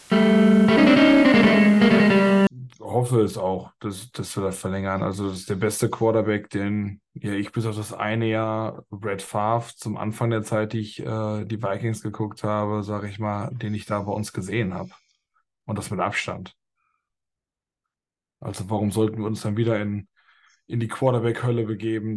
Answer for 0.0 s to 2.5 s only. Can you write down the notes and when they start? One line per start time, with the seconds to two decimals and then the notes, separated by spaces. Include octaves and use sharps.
0.12 G3 A3
0.68 G3 A3
0.77 C#4 D#4
0.87 C4 D4
0.96 C#4 D#4
1.25 C4 D4
1.34 G#3 A#3
1.43 G3 A3
1.53 G#3
1.81 G#3 A#3
1.90 G3 A3
2.00 G#3
2.10 G3